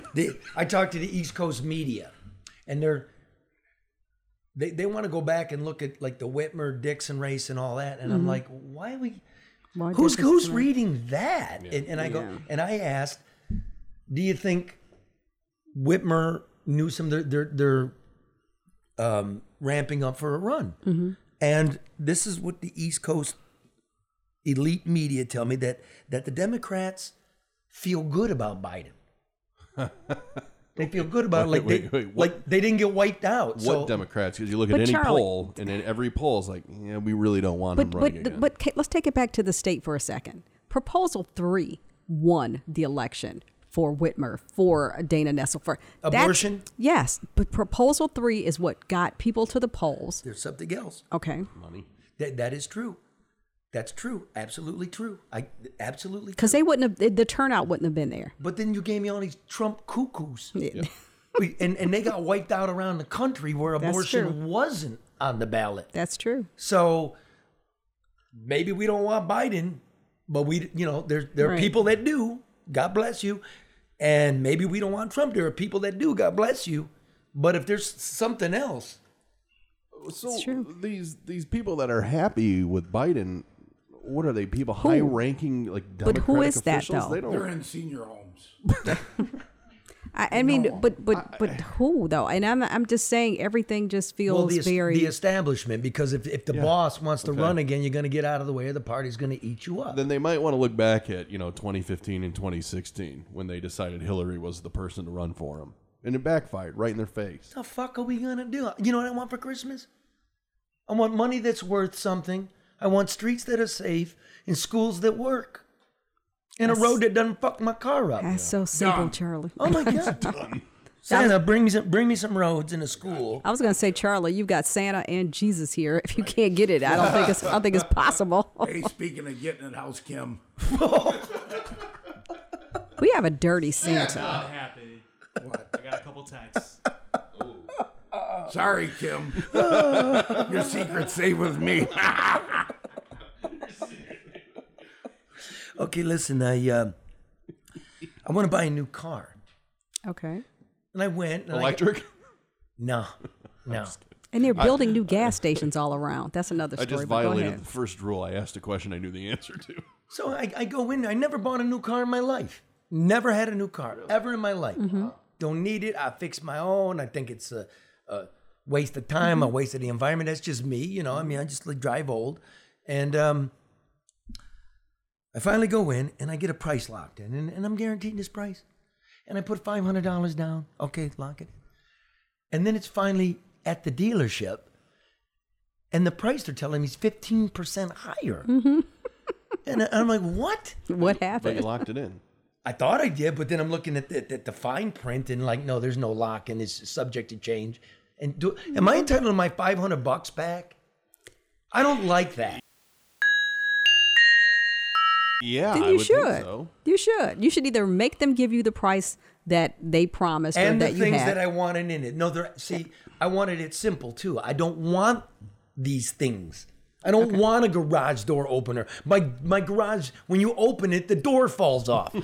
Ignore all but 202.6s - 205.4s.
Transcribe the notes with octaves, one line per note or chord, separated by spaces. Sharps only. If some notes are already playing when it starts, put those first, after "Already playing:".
G#6
F7
A#6
E6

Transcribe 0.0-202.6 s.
they, I talked to the East Coast media, and they're they they want to go back and look at like the Whitmer Dixon race and all that, and I'm like, why are we? Why who's Dixon who's race? reading that? And, and I go and I asked, do you think Whitmer, Newsom, they're they're, they're um, ramping up for a run? And this is what the East Coast elite media tell me that that the Democrats feel good about Biden. they feel good about it, like Wait, they, wait, what- like they didn't get wiped out. What so Democrats? Because you look at But any Charlie- poll, and in every poll is like, yeah, we really don't want him But running but again. but let's take it back to the state for a second. Proposal three won the election for Whitmer for Dana Nessel for that's- Abortion? Yes, but proposal three is what got people to the polls. there's something else. Okay, Money. That that is true. That's true. Absolutely true. I absolutely. because they wouldn't have the- the turnout wouldn't have been there. But then you gave me all these Trump cuckoos, Yeah. And and they got wiped out around the country where abortion wasn't on the ballot. That's true. So maybe we don't want Biden, but we, you know, there there are Right. people that do. God bless you. And maybe we don't want Trump. There are people that do. God bless you. But if there's something else, So these these people that are happy with Biden, what are they? People high ranking like But Democratic who is that, officials? though? They They're in senior homes. I, I mean, but but but who though? And I'm I'm just saying everything just feels well, the, very. the establishment, because if, if the boss wants to run again, you're going to get out of the way, or the party's going to eat you up. Then they might want to look back at you know 2015 and 2016 when they decided Hillary was the person to run for him, and it backfired right in their face. What the fuck are we gonna do? You know what I want for Christmas? I want money that's worth something. I want streets that are safe and schools that work. And a road that doesn't fuck my car up. that's so simple, Done. Charlie. Oh my god. Santa, bring me some bring me some roads in a school. I was gonna say, Charlie, you've got Santa and Jesus here. If you can't get it, I don't think it's I don't think it's possible. Hey, speaking of getting it, how's Kim? We have a dirty Santa. Not happy. What? I got a couple texts. Sorry, Kim. Your secret's safe with me. Okay, listen, I uh, I want to buy a new car. Okay. And I went and I- Electric. no. No. And they're building new gas stations all around. That's another story. I just but go violated ahead. the first rule. I asked a question I knew the answer to. So I, I go in. I never bought a new car in my life. Never had a new car ever in my life. Don't need it. I fix my own. I think it's a, a waste of time, a waste of the environment. That's just me, you know. I mean, I just like drive old, and um, I finally go in and I get a price locked in, and, and I'm guaranteed this price. And I put five hundred dollars down. Okay, lock it. in. And then it's finally at the dealership, and the price they're telling me is fifteen percent higher. Mm-hmm. And I- I'm like, what? What happened? But you locked it in. I thought I did, but then I'm looking at the, at the fine print and like, no, there's no lock and it's subject to change. And do, am I entitled to my 500 bucks back? I don't like that.